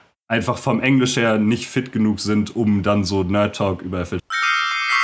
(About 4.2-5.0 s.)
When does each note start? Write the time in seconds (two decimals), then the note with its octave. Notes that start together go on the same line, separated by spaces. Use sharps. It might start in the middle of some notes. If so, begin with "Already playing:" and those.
4.30 E6 F6 G6 A#6 C#7
4.42 D6 D#6 F6 G6 C7 D#7
4.71 D6 C7
4.88 C#6 D#6 E6 G6 B6 C7